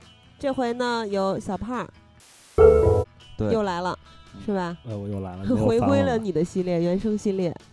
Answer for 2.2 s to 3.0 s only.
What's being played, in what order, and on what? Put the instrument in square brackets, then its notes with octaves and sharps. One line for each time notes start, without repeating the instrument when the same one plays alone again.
[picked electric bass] D2 D3 [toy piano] G#4 B4 [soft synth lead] A4
[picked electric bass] F2 G#2 [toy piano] F4